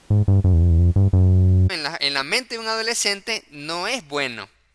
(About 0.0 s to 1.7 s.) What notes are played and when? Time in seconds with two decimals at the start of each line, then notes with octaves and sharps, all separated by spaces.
0.10 G#2
0.28 G2
0.44 F#2
0.53 E2
0.62 F2
0.70 E2
0.79 F2
0.96 G2
1.13 F#2